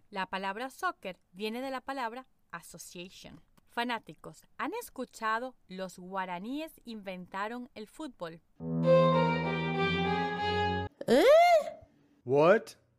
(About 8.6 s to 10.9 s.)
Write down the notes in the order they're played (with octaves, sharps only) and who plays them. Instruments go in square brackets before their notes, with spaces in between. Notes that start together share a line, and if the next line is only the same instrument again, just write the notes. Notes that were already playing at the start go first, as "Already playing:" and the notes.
Already playing: [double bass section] E2
[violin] C5
A#4
G4
[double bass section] F2 [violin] G4
[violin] G#4
[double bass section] F#2 [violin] G#4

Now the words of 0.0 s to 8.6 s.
La palabra soccer viene de la palabra association. Fanáticos, ¿han escuchado los guaraníes inventaron el fútbol?